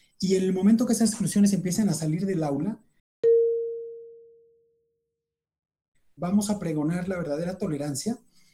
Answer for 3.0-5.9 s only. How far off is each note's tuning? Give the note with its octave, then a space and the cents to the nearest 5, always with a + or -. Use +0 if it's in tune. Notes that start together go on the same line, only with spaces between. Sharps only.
A#4 -15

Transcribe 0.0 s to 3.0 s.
y en el momento que esas exclusiones empiezan a salir del aula,